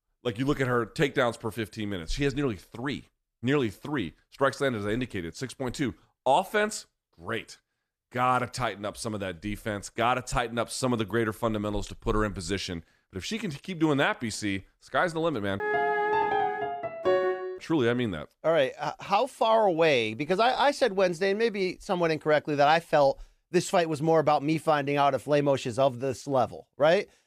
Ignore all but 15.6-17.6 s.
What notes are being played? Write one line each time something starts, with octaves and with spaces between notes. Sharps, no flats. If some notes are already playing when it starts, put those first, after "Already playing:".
Already playing: G#4
F5
A5
G#5
G5
F#5
F5
E5
F#4 C#5